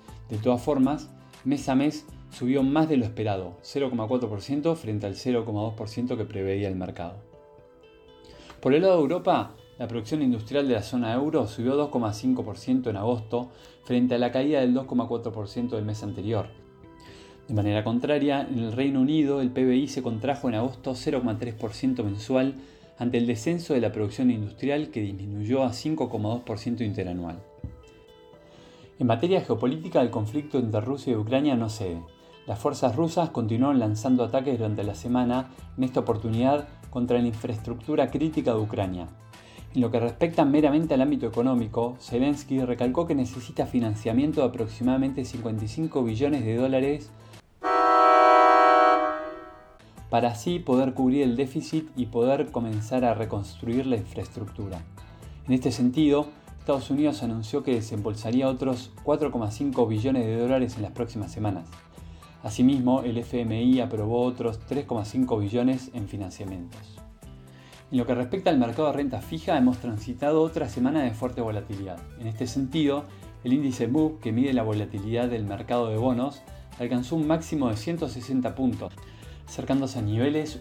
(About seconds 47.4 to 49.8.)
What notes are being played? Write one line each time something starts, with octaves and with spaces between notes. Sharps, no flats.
D#4 E4 F#4 G4 B4 D#5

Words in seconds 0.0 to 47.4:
De todas formas, mes a mes subió más de lo esperado, 0,4% frente al 0,2% que preveía el mercado. Por el lado de Europa, la producción industrial de la zona euro subió 2,5% en agosto frente a la caída del 2,4% del mes anterior. De manera contraria, en el Reino Unido el PBI se contrajo en agosto 0,3% mensual ante el descenso de la producción industrial que disminuyó a 5,2% interanual. En materia geopolítica, el conflicto entre Rusia y Ucrania no cede. Las fuerzas rusas continuaron lanzando ataques durante la semana, en esta oportunidad contra la infraestructura crítica de Ucrania. En lo que respecta meramente al ámbito económico, Zelensky recalcó que necesita financiamiento de aproximadamente 55 billones de dólares